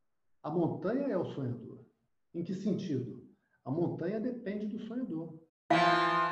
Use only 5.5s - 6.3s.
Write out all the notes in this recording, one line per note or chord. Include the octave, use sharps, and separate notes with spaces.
E3 F3 E4 F5